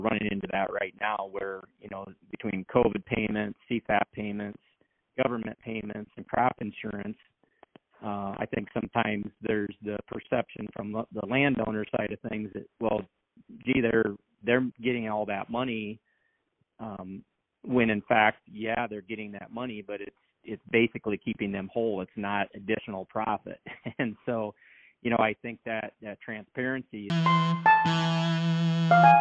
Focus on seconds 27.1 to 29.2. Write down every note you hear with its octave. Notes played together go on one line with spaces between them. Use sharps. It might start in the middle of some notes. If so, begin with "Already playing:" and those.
Already playing: E3
C6
A5
E3
F5
G#5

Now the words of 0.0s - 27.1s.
running into that right now, where you know between COVID payments, CFAP payments, government payments, and crop insurance, uh, I think sometimes there's the perception from the landowner side of things that well, gee, they're they're getting all that money, um, when in fact, yeah, they're getting that money, but it's it's basically keeping them whole. It's not additional profit, and so you know, I think that that transparency